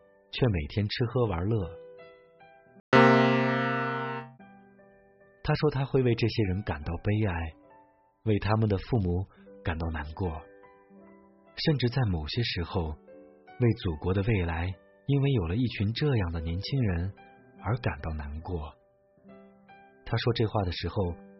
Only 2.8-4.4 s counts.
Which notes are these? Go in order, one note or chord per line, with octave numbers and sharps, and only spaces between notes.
C3 A#3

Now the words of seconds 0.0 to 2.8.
却每天吃喝玩乐。